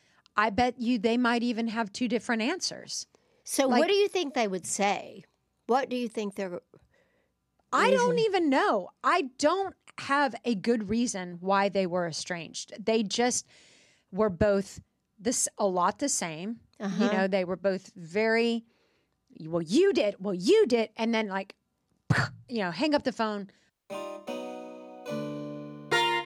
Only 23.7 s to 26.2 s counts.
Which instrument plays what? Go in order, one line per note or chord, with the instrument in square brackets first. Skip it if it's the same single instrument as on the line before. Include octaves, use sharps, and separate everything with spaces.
[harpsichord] G3 D#4 F4
F#3 B3 D#4
D2 D4 B4
[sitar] F4 A#4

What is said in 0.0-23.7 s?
I bet you they might even have two different answers. So, what do you think they would say? What do you think they're? I don't even know. I don't have a good reason why they were estranged. They just were both this a lot the same. You uh-huh. know, they were both very well, you did, well, you did, and then like you know, hang up the phone.